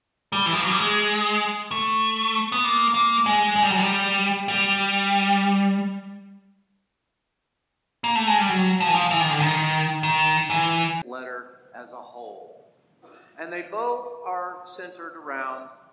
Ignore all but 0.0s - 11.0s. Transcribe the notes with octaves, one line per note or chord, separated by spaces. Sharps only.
G3
E3
F3
F#3
G3
G#3
A3
B3
A#3
A#3
G#3
G#3
G3
F#3
G3
G3
A#3
A3
G#3
G3
F#3
F3
E3
F3
E3
D#3
D3
D#3
D#3
E3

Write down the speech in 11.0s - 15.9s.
letter as a whole. And they both are centered around